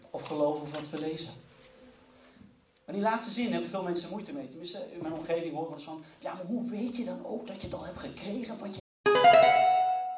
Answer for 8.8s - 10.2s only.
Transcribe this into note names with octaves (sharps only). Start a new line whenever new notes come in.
G#4
B4
F5
E5
F#5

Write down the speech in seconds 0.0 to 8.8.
Of geloven wat we lezen? Maar die laatste zin hebben veel mensen moeite mee. Tenminste, in mijn omgeving horen we eens van... Ja, maar hoe weet je dan ook dat je het al hebt gekregen wat je